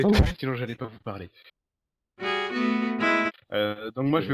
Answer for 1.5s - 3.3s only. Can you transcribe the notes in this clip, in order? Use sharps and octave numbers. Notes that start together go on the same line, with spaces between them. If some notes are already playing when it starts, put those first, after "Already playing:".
G3 F#4 G#4
A3 B3 F#4
G#3 E4 B4